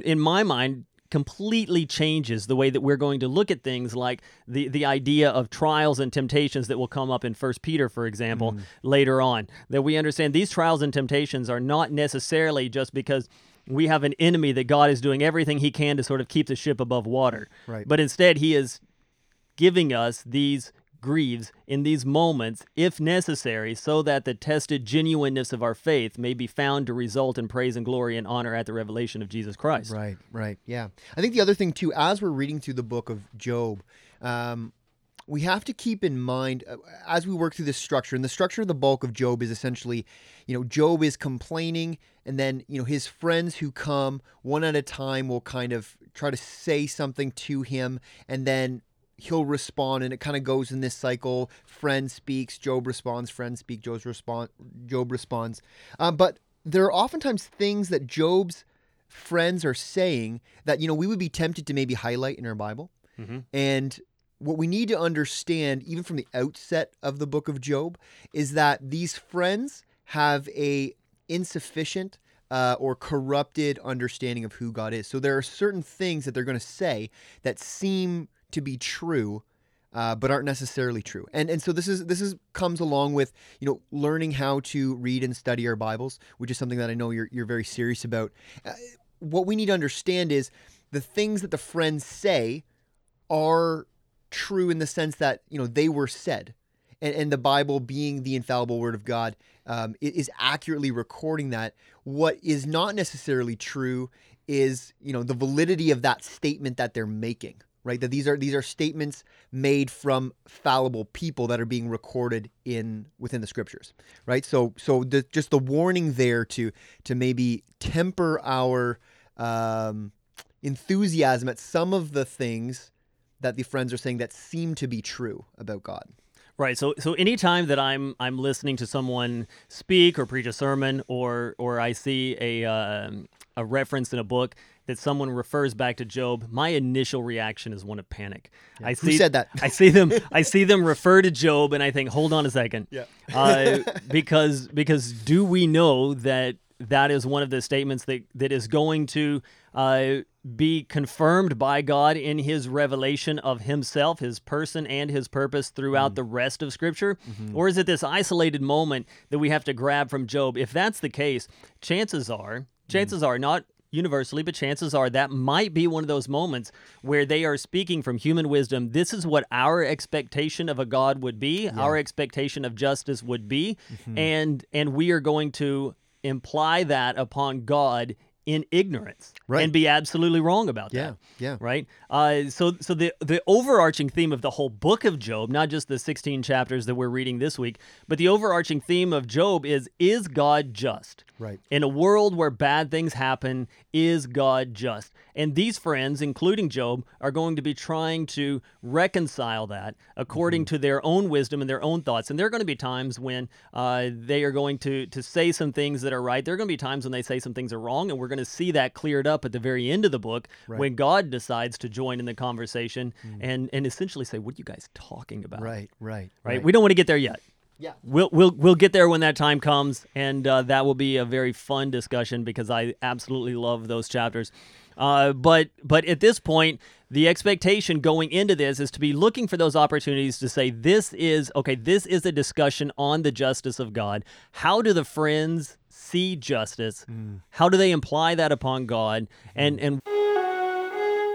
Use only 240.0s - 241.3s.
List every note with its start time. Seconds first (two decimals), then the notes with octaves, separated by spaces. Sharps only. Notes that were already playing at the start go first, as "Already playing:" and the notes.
240.08 G#4
240.36 F#4
240.93 G#4